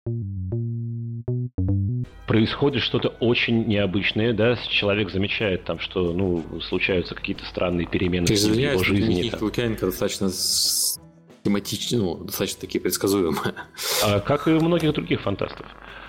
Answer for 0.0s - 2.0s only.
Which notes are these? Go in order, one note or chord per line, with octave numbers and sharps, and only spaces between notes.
A#2
G2
F#2
A#2
B2
F#2
G2
B2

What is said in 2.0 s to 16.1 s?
происходит что-то очень необычное, да, человек замечает там, что, ну, случаются какие-то странные перемены Ты в его жизни. Их Лукьяненко достаточно тематично, ну, достаточно такие предсказуемые. А, как и у многих других фантастов.